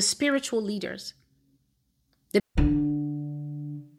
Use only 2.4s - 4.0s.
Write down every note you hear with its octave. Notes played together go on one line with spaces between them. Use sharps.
D3